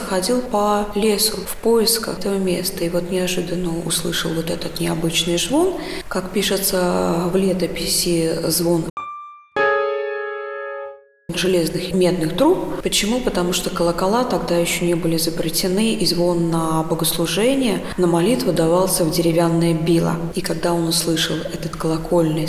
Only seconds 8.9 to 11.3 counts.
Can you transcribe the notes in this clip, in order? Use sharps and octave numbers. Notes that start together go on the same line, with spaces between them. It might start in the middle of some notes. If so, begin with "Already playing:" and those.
D6
G#4 A4 C#5 G#5 D#6 G#6